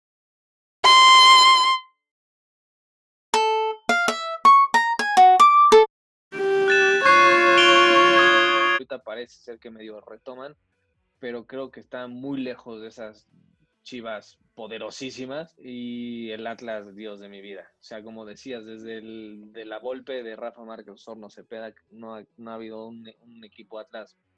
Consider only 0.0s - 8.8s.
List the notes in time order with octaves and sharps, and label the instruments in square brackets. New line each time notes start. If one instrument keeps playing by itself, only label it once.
[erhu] C6
[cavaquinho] A4
F5
E5
C#6
A#5
G#5
F#4
D6
A4
[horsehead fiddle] G4
[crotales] F#6 A6 E7
[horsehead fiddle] F4 C#5 [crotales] C#6 F#6 C7
[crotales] D7 F7 G7
D#6 G#6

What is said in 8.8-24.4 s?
Ahorita parece ser que medio retoman, pero creo que está muy lejos de esas Chivas poderosísimas y el Atlas, Dios de mi vida. O sea, como decías, desde el de la golpe de Rafa Márquez Osorno Cepeda, no ha, no ha habido un, un equipo Atlas